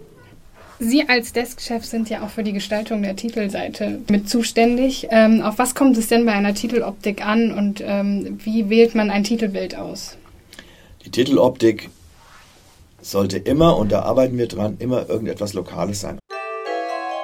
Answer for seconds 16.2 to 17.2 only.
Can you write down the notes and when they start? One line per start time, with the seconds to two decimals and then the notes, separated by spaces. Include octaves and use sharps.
16.31 G4 A4 E5
16.65 E4 B4 C#5 F5 G#5
16.89 E5 F#5 C6
17.09 D#5 G5 C6